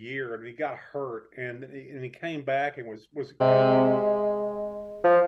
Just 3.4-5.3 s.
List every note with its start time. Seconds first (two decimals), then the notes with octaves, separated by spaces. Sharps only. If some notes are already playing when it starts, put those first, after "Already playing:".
Already playing: C3 G#3
5.04 F3